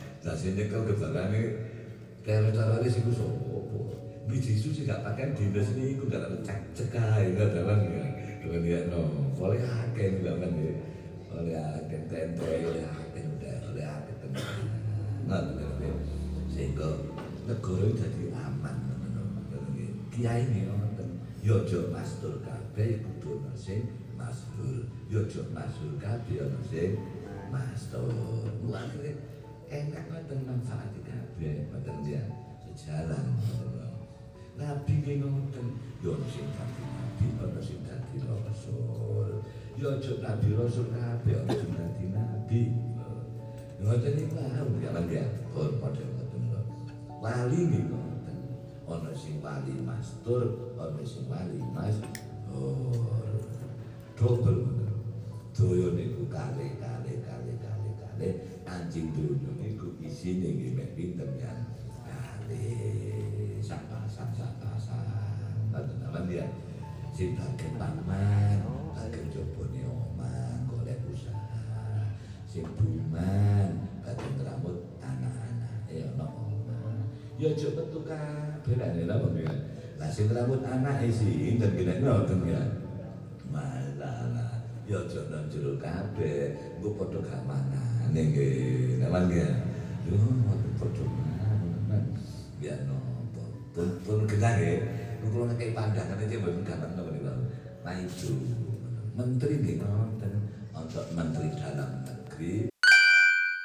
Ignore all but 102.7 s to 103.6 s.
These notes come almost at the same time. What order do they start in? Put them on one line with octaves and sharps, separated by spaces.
F#6 G6 D7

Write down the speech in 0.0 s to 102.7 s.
Lah sing nyekel kebarane teroris iku sapa? Biji susu gak pakai dinas ini gak ada cek cekai gak ada ya. Dengan ya no. Akeh juga kan ya. Boleh akeh tempe boleh akeh udah boleh akeh tempe nggak ngerti sehingga negara jadi aman kiai ini yo aja mastur kabeh. kudu ana sing mastur yo aja mastur kabeh ana sing mastur akhirnya enak ngoten manfaat kabeh ngoten ya? Sejalan Nabi ki ngoten yo sing dadi nabi ana sing dadi rasul. Yo aja nabi rasul kabeh ana dadi nabi. Ngoten iki wae ya lan ya? Padha ngoten wali niku ana sing wali mastur ana sing wali mas oh double daya niku niku kali kali kali kali kali anjing dunia niku isine nggih mek pinten yang kali sak pasang sak pasang ngoten apa dia sing bagian paman bagian jobone omah golek usaha. Sing buman bagian rambut anak-anak ya ono omah. Ya metu kabeh. Lha ya. Lah sing rambut anak sih dan kira ngoten ya malah ya aja nang jero kabeh. Engko padha gak manane nggih. Naman nggih. Yo ya pun pun kenal ya kalau ngekei pandangan aja bukan gampang nih bang maju menteri nggih. Ngoten menteri dalam negeri